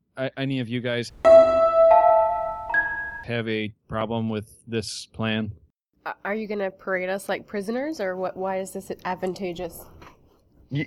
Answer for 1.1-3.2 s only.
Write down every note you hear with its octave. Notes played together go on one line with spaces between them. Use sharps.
E5
F5 A5
A#5 G#6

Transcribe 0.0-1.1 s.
I any of you guys